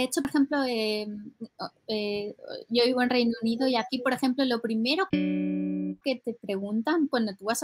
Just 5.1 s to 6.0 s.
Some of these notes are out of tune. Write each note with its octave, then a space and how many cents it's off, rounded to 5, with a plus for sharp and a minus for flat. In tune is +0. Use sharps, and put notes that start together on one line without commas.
F#3 +5 D4 +0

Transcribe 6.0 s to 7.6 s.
que te preguntan cuando tú vas